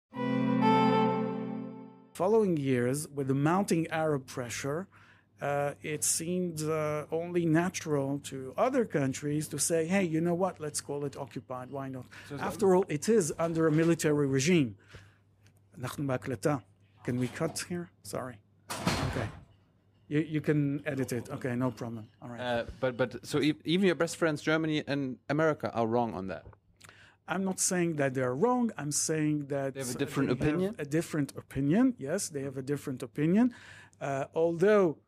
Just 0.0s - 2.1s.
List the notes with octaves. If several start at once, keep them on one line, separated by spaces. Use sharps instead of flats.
C3 F#3 A3 C4 B4
A4